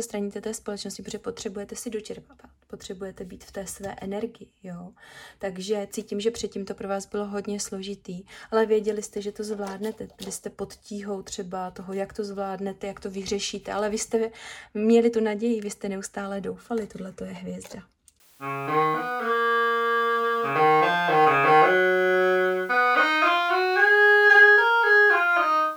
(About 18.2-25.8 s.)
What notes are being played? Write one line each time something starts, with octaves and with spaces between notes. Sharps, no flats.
C#3
D#3
B3
A#3
C#3
D#3
F3
D#3
C#3
D#3
F#3
B3
D#4
F4
F#4
G#4
G#4
A#4
G#4
F4
D#4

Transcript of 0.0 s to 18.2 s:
straníte té společnosti, protože potřebujete si dočerpávat, potřebujete být v té své energii, jo. Takže cítím, že předtím to pro vás bylo hodně složitý, ale věděli jste, že to zvládnete, byli jste pod tíhou třeba toho, jak to zvládnete, jak to vyřešíte, ale vy jste měli tu naději, vy jste neustále doufali, tohle to je hvězda.